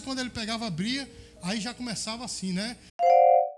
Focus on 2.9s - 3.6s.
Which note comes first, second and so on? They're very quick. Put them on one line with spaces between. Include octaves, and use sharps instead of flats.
F5 C5 F#5 D5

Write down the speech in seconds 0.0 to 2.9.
em quando ele pegava, abria, aí já começava assim, né?